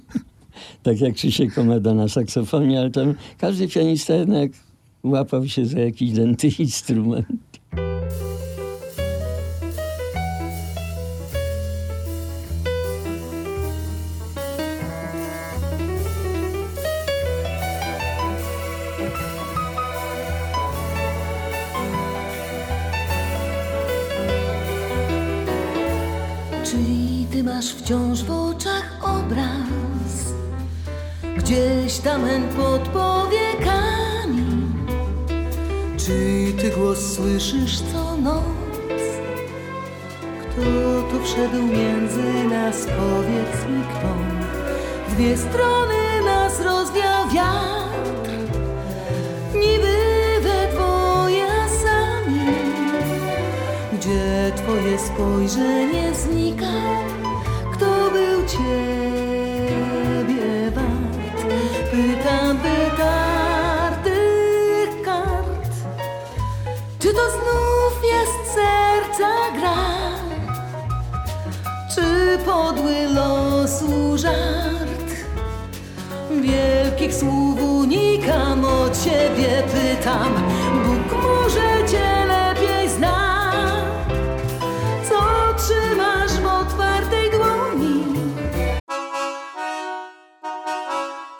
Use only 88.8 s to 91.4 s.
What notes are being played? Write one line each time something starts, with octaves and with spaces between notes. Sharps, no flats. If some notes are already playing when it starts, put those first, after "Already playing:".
C#4 E4
C#4 E4
D#4 F#4
D#4 F#4
D#4 F#4
C#4 E4